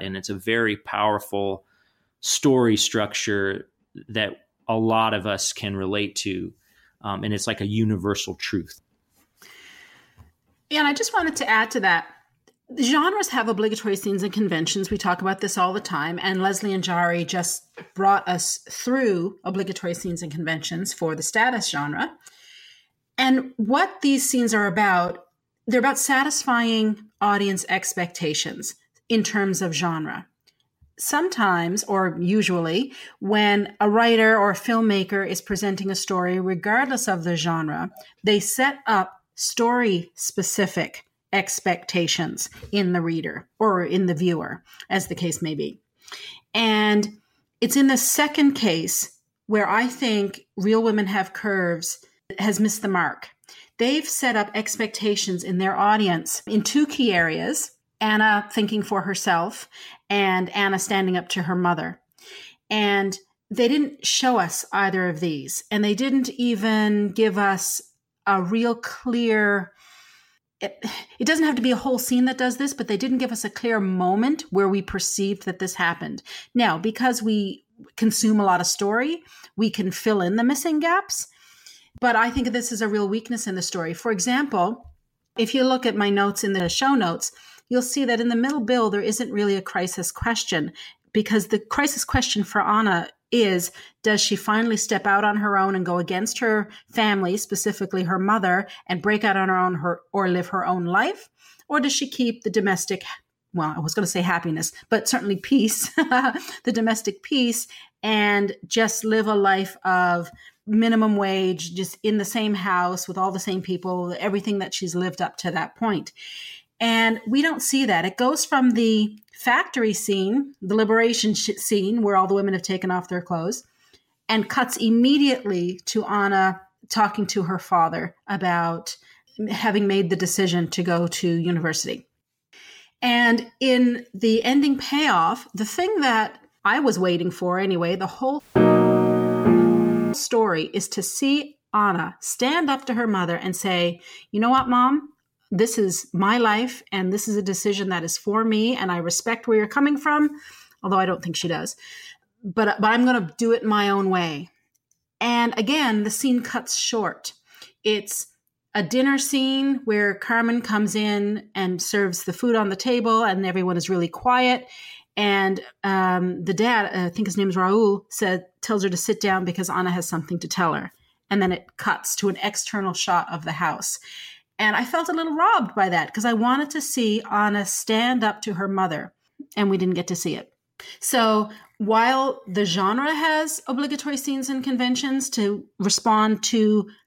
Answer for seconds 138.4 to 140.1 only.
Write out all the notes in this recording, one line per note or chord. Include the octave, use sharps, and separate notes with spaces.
B2 F#3 A#3 D#4
A#2 F3 G#3